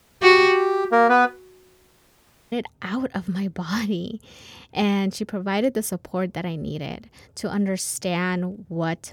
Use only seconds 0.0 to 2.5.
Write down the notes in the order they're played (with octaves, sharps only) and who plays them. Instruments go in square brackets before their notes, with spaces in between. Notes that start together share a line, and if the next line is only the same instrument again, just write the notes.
[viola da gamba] F#4 [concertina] G4
[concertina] A#3 A#4
B3 B4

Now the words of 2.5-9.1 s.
it out of my body. And she provided the support that I needed to understand what